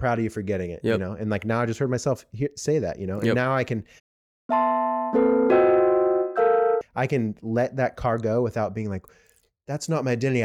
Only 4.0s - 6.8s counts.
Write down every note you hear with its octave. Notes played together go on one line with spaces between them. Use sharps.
B3 E5 A5 C6
A#3 C4 A4 B4
F4 F#4 C5 D#5 G5 E6
A4 A#4 F5 E6 G6